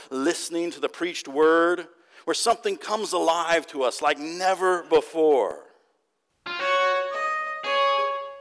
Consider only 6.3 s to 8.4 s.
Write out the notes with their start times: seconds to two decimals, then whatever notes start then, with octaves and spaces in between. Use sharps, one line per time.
6.47 F4
6.59 F#4 C#5
7.11 D#5
7.64 G#4 C#5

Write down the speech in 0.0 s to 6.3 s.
listening to the preached word where something comes alive to us like never before.